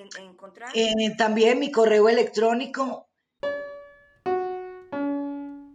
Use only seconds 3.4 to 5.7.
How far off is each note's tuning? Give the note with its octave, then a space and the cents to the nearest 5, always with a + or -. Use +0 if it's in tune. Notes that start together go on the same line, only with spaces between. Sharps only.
D5 -45
F#4 -10
C#4 +40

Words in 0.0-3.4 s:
encontrar? Eh, también mi correo electrónico,